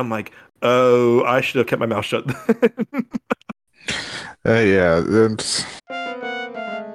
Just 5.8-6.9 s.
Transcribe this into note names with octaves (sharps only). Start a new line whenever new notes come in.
C4 F5
B3
A#3 F#5
A3 F5
G#3
A3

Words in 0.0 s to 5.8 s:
I'm like, oh, I should have kept my mouth shut. Uh, yeah, it's,